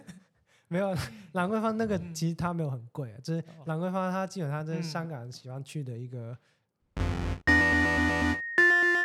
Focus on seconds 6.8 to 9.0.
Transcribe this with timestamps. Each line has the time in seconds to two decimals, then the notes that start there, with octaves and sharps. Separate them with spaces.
6.97 G1 F2
7.47 E2 B3 D4 A#6
8.58 F4 A6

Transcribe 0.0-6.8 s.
没有兰桂坊那个，其实它没有很贵啊。就是兰桂坊，它基本上就是香港人喜欢去的一个